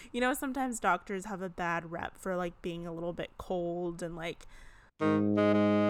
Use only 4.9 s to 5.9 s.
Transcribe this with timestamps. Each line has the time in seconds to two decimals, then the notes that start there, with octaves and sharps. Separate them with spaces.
5.01 G#2 D#3
5.37 G#3
5.54 G#3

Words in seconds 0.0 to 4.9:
You know, sometimes doctors have a bad rep for like being a little bit cold and like